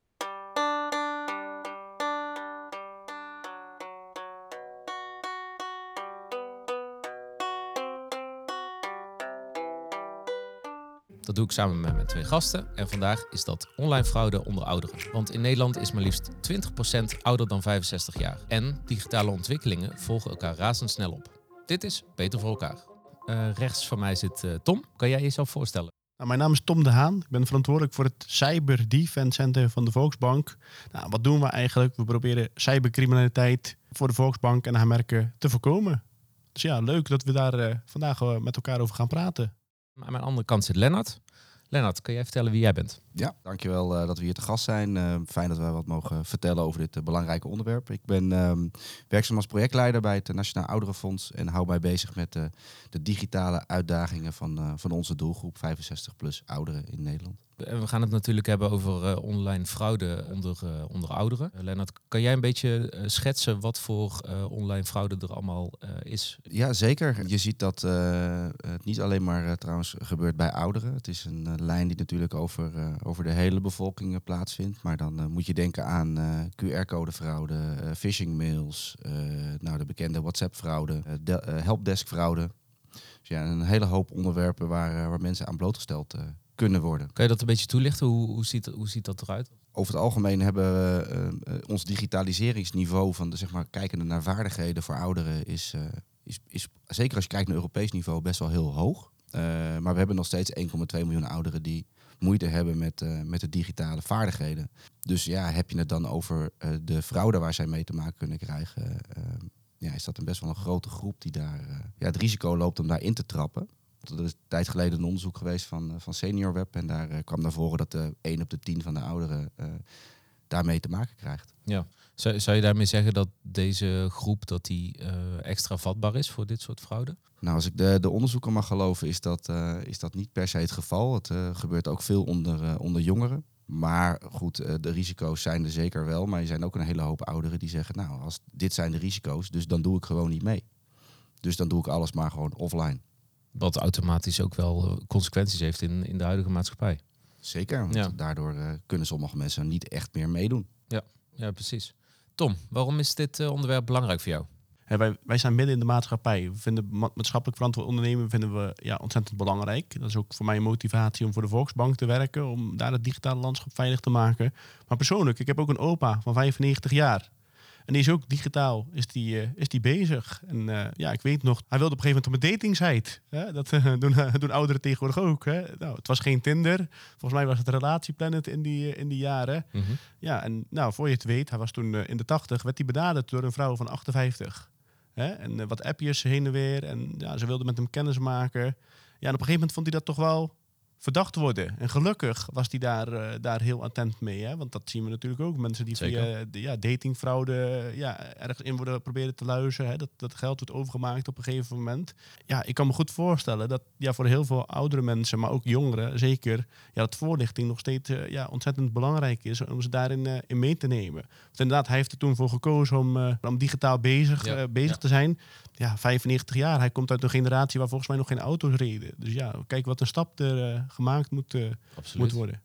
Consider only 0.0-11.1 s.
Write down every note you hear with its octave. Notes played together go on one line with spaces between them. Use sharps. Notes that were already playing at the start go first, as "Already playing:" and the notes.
G3
D4
D4
G3
G3
D4
G3
G3
D4
F#3
F#3
F#3
B2
F#4
F#4
F#4
G3
B3
B3
B2
F#4
C4
C4
F#4
G3
C3
E3
G3
B4
D4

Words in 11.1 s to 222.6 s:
Dat doe ik samen met mijn twee gasten en vandaag is dat online fraude onder ouderen. Want in Nederland is maar liefst 20% ouder dan 65 jaar. En digitale ontwikkelingen volgen elkaar razendsnel op. Dit is Beter voor elkaar. Uh, rechts van mij zit uh, Tom. Kan jij jezelf voorstellen? Nou, mijn naam is Tom de Haan. Ik ben verantwoordelijk voor het Cyber Defense Center van de Volksbank. Nou, wat doen we eigenlijk? We proberen cybercriminaliteit voor de Volksbank en haar merken te voorkomen. Dus ja, leuk dat we daar uh, vandaag met elkaar over gaan praten. Aan mijn andere kant zit Lennart. Lennart, kan jij vertellen wie jij bent? Ja, dankjewel uh, dat we hier te gast zijn. Uh, fijn dat we wat mogen vertellen over dit uh, belangrijke onderwerp. Ik ben um, werkzaam als projectleider bij het Nationaal Ouderenfonds en hou mij bezig met de digitale uitdagingen van, van onze doelgroep 65 plus ouderen in Nederland. We gaan het natuurlijk hebben over uh, online fraude onder, uh, onder ouderen. Uh, Lennart, kan jij een beetje schetsen wat voor online fraude er allemaal is? Ja, zeker. Je ziet dat het niet alleen maar trouwens gebeurt bij ouderen. Het is een lijn die natuurlijk over, over de hele bevolking plaatsvindt. Maar dan moet je denken aan QR-codefraude, phishing mails, nou, de bekende WhatsApp-fraude, helpdesk-fraude. Dus ja, een hele hoop onderwerpen waar, waar mensen aan blootgesteld kunnen worden. Kan je dat een beetje toelichten? Hoe, hoe, ziet, hoe ziet dat eruit? Over het algemeen hebben we uh, ons digitaliseringsniveau van de zeg maar kijkende naar vaardigheden voor ouderen is, uh, is, is zeker als je kijkt naar Europees niveau best wel heel hoog. Uh, maar we hebben nog steeds 1,2 miljoen ouderen die moeite hebben met, met de digitale vaardigheden. Dus ja, heb je het dan over de fraude waar zij mee te maken kunnen krijgen, ja, is dat een best wel een grote groep die daar ja, het risico loopt om daarin te trappen. Er is een tijd geleden een onderzoek geweest van, eh, van Senior Web. En daar kwam naar voren dat de 1 op de 10 van de ouderen daarmee te maken krijgt. Ja. Zou, zou je daarmee zeggen dat deze groep dat die, uh, extra vatbaar is voor dit soort fraude? Nou, als ik de, de onderzoeken mag geloven, is dat, is dat niet per se het geval. Het gebeurt ook veel onder, onder jongeren. Maar goed, de risico's zijn er zeker wel. Maar er zijn ook een hele hoop ouderen die zeggen, nou, als dit zijn de risico's, dus dan doe ik gewoon niet mee. Dus dan doe ik alles maar gewoon offline. Wat automatisch ook wel eh, consequenties heeft in, in de huidige maatschappij. Zeker, want ja. daardoor uh, kunnen sommige mensen niet echt meer meedoen. Ja, ja precies. Tom, waarom is dit uh, onderwerp belangrijk voor jou? Hey, wij, wij zijn midden in de maatschappij. We vinden maatschappelijk verantwoord ondernemen vinden we, ja, ontzettend belangrijk. Dat is ook voor mij een motivatie om voor de Volksbank te werken. Om daar het digitale landschap veilig te maken. Maar persoonlijk, ik heb ook een opa van 95 jaar. En die is ook digitaal is die, uh, is die bezig. En uh, ja, ik weet nog, hij wilde op een gegeven moment op een datingsite. Hè? Dat uh, doen, doen ouderen tegenwoordig ook. Hè? Nou, het was geen Tinder. Volgens mij was het Relatieplanet in die, in die jaren. Mm -hmm. Ja, en nou, voor je het weet, hij was toen in de 80, werd hij benaderd door een vrouw van 58. Hè? En wat appjes heen en weer. En ja, ze wilde met hem kennis maken. Ja, en op een gegeven moment vond hij dat toch wel verdacht worden. En gelukkig was hij daar, uh, daar heel attent mee. Hè? Want dat zien we natuurlijk ook. Mensen die Zeker. via de, ja, datingfraude ja, ergens in worden proberen te luizen. Hè? Dat, dat geld wordt overgemaakt op een gegeven moment. Ja, ik kan me goed voorstellen dat ja, voor heel veel oudere mensen, maar ook jongeren zeker, ja, dat voorlichting nog steeds uh, ja, ontzettend belangrijk is om ze daarin uh, in mee te nemen. Want inderdaad, hij heeft er toen voor gekozen om, om digitaal bezig, ja, bezig ja. te zijn. Ja, 95 jaar. Hij komt uit een generatie waar volgens mij nog geen auto's reden. Dus ja, kijk wat een stap er gemaakt moet, uh, moet worden.